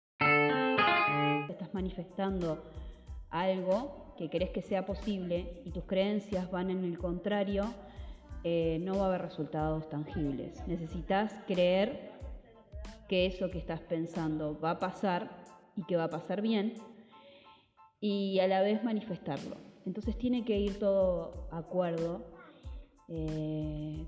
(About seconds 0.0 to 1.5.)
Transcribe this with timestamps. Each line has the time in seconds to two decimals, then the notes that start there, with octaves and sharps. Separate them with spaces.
0.21 D3 A4
0.49 C4
0.78 G#3 G#4
0.87 F4
0.96 G#4
1.07 D3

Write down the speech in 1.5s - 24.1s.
estás manifestando algo que querés que sea posible y tus creencias van en el contrario, eh, no va a haber resultados tangibles. Necesitas creer que eso que estás pensando va a pasar y que va a pasar bien y a la vez manifestarlo. Entonces tiene que ir todo acuerdo eh,